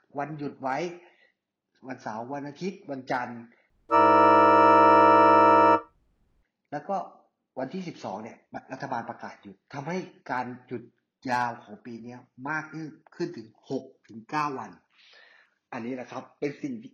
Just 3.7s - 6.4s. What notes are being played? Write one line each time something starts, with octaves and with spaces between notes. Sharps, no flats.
G#2 E4 A#4 D5 E6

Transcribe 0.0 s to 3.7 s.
วันหยุดไว้วันเสาร์วันอาทิตย์ วันจันทร์